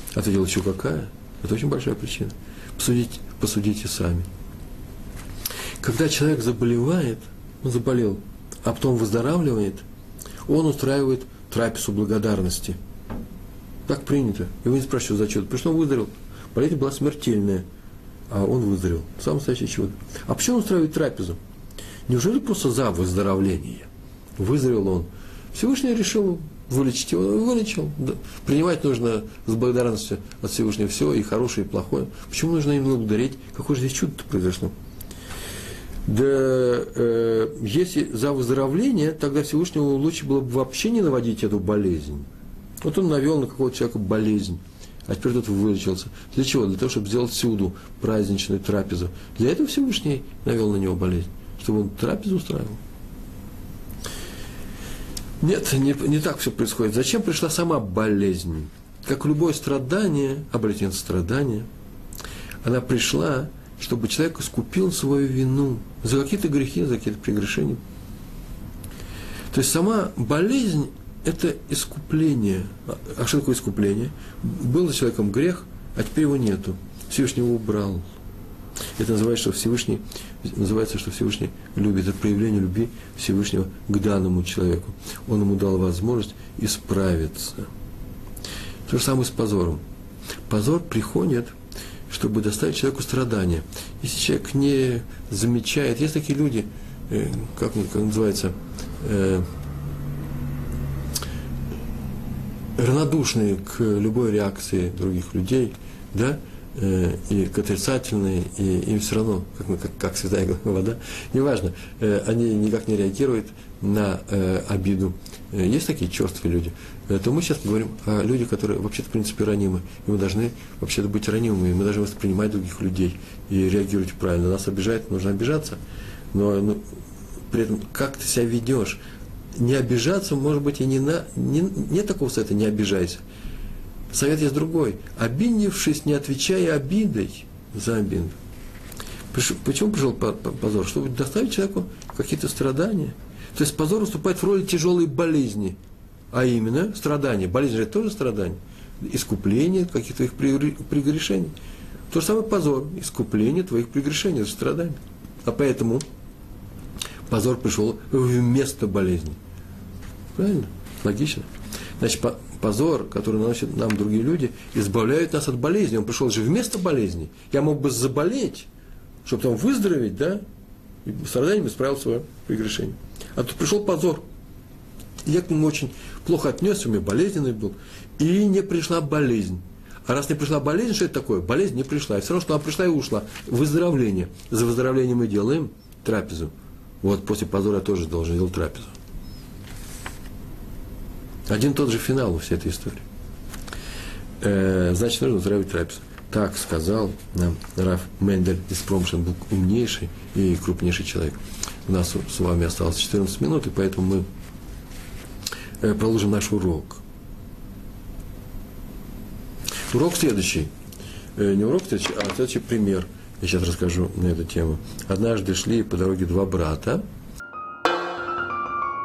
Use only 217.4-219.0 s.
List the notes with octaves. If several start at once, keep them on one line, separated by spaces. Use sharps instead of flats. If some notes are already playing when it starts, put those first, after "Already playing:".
Already playing: F6
D#6
F3 E6
F6
E6
F6
D6
D6
C#6